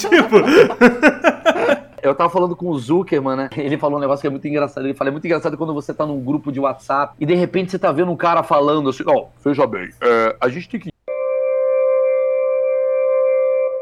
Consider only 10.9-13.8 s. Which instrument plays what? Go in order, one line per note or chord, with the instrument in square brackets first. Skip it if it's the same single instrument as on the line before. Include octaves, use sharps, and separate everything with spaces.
[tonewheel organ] C5 D5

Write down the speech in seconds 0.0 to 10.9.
tipo. Eu tava falando com o Zuckerman, né? Ele falou um negócio que é muito engraçado. Ele fala, é muito engraçado quando você tá num grupo de WhatsApp e de repente você tá vendo um cara falando assim, ó, veja bem, é, a gente tem que